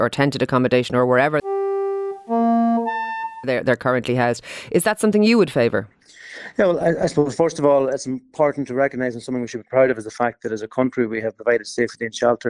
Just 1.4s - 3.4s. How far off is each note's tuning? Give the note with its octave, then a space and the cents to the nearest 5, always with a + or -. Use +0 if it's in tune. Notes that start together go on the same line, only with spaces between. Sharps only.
G4 +5
A#3 -10
A5 +30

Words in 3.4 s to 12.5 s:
they're, they're currently housed. Is that something you would favour? Yeah, well, I, I, suppose first of all, it's important to recognise and something we should be proud of is the fact that as a country we have provided safety and shelter